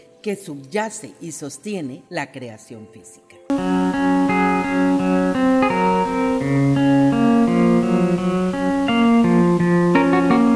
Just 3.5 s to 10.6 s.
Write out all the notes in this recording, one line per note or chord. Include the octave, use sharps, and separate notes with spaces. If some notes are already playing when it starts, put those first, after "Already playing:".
Already playing: C#4
F#3
C#4
F#3 G#4
C#4
F#3
C4
G#4
F#3 A#4
C4
C#3
C#4
A#3
F3
F#3
F#3
C#4
A#3 F5
F3
F3
C#4 A#4
F#4
A#3 F#4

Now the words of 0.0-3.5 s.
que subyace y sostiene la creación física.